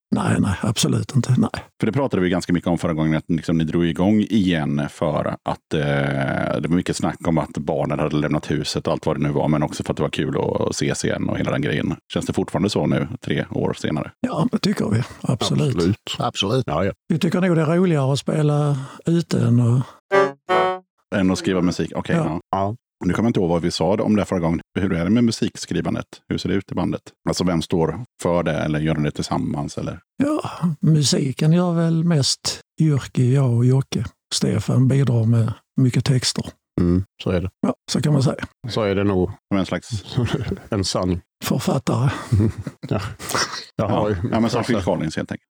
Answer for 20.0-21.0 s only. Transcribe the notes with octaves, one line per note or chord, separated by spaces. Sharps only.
C#3 F#3 G3
A2 E3 F#3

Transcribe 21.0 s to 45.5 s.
Än att skriva musik? Okej, Ja. ja. Ja. Nu kommer jag inte ihåg vad vi sa om det förra gången. Hur är det med musikskrivandet? Hur ser det ut i bandet? Alltså vem står för det eller gör ni det tillsammans? Eller? Ja, musiken gör väl mest Jyrki, jag och Jocke. Stefan bidrar med mycket texter. Mm, så är det. Ja, så kan man säga. Så är det nog Som en slags... en sanning. Författare. Ja. Jag har Ja, ja men som Phil Collins helt enkelt.